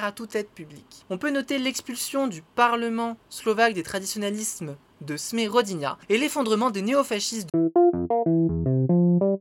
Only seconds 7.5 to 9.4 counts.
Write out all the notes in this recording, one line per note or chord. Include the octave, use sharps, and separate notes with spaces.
E3
F4
F2
A#3
E3
E2
C3
F3
G3